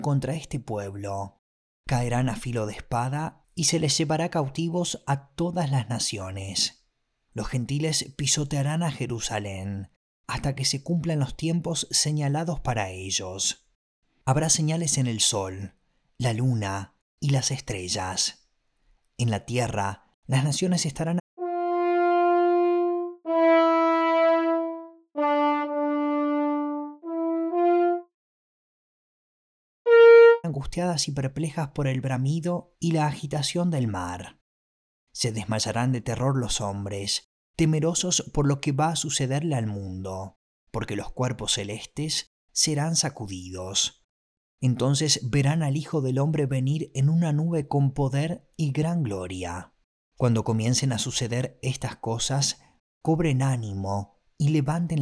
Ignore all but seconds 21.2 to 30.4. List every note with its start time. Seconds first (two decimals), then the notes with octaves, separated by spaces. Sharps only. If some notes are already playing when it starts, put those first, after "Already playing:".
21.40 F4
23.28 E4
25.17 D4
25.64 D4
27.04 E4
27.51 F4
29.87 A#4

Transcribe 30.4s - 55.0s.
angustiadas y perplejas por el bramido y la agitación del mar. Se desmayarán de terror los hombres, temerosos por lo que va a sucederle al mundo, porque los cuerpos celestes serán sacudidos entonces verán al Hijo del Hombre venir en una nube con poder y gran gloria. Cuando comiencen a suceder estas cosas, cobren ánimo y levanten